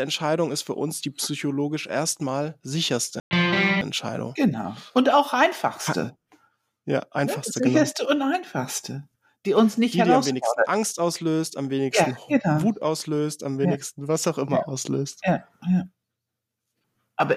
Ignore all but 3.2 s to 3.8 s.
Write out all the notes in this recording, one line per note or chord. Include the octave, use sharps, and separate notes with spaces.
F3
G3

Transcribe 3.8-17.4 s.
Entscheidung. Genau. Und auch einfachste. Ja, einfachste, ja, genau. sicherste und einfachste. Die uns nicht die, die am wenigsten Angst auslöst, am wenigsten ja, genau. Wut auslöst, am wenigsten ja. was auch immer auslöst. Ja, ja. Aber